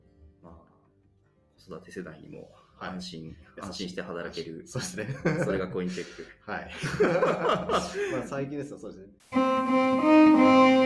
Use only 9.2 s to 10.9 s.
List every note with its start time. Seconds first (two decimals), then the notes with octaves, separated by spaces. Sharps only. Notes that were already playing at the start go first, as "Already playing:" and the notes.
9.33 C4
9.69 C4
10.03 D#4
10.38 C4